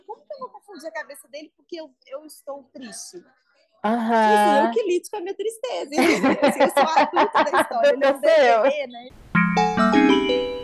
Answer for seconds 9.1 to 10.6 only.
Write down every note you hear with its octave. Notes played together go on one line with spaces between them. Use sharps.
F3 G#3 A#6 C#7 D7
A4 F#5 G#5
G3 A#3 E5 E6
C4 C#4 D#4 G#4 G#5
G4 B5 D7 F#7
B4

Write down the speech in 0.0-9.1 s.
Como que eu vou confundir a cabeça dele porque eu, eu estou triste? Uhum. Assim, eu que lido com a minha tristeza. Assim, eu sou a adulta da história, ele é um bebê, né?